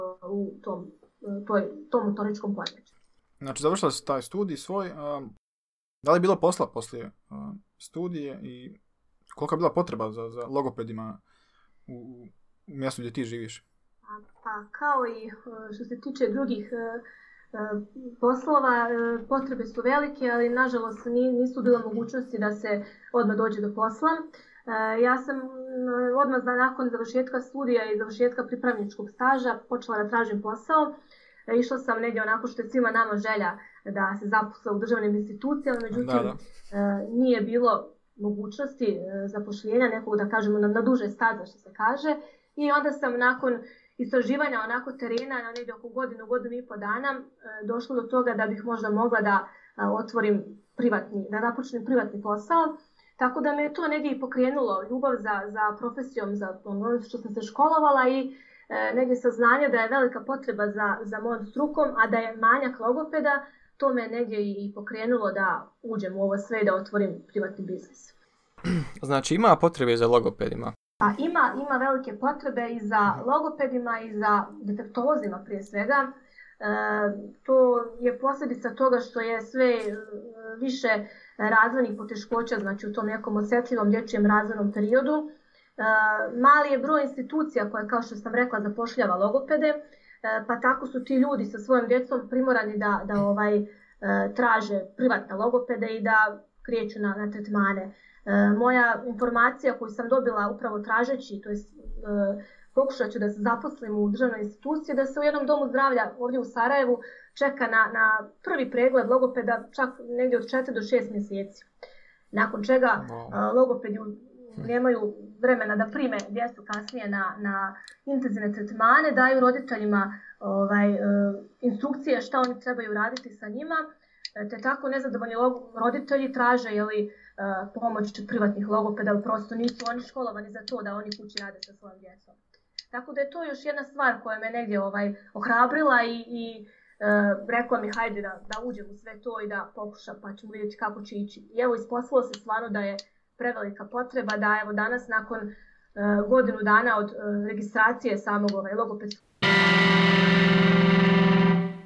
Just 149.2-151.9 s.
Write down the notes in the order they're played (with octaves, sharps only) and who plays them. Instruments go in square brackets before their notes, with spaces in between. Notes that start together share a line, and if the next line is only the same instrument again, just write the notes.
[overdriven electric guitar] F3 G3